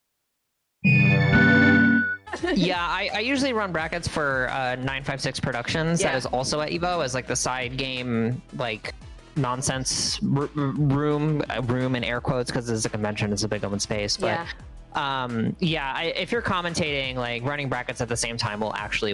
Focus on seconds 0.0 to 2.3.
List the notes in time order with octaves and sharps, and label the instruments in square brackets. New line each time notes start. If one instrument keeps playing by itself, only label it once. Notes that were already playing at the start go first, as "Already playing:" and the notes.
[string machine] G2 A6 C#7 [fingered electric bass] C3 D#3 G3 [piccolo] D#7
[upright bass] A#3 C#4 [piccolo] F#6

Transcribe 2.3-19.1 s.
yeah, I, I usually run brackets for uh, 956 Productions. Yeah. That is also at Evo as like the side game, like nonsense r- room, uh, room in air quotes because it's a convention, it's a big open space. But Yeah. um, yeah, I, if you're commentating, like running brackets at the same time will actually